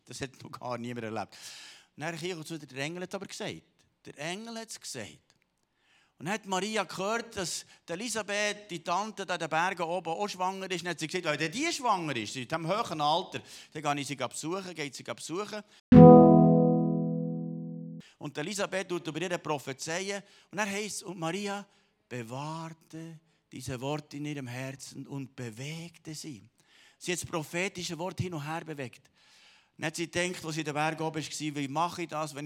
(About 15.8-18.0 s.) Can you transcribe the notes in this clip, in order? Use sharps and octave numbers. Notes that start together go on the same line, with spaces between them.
E3 G#3 B3